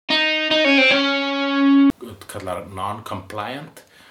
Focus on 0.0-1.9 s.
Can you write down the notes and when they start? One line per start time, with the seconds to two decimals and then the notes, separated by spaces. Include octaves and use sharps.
0.10 D#4
0.51 D#4
0.64 C#4
0.78 C4
0.91 C#4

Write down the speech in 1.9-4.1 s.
kallar non-compliant